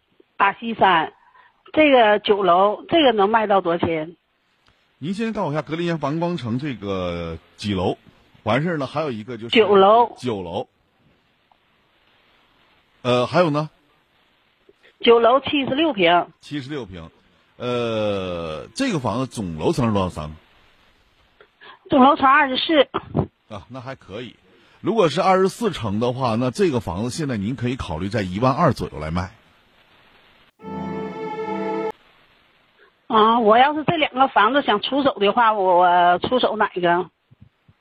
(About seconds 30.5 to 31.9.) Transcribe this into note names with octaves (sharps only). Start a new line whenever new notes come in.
F2 C#3 E3 G3 A4
G2 E3 G3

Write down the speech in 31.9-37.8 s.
啊，我要是这两个房子想出手的话，我我出手哪个？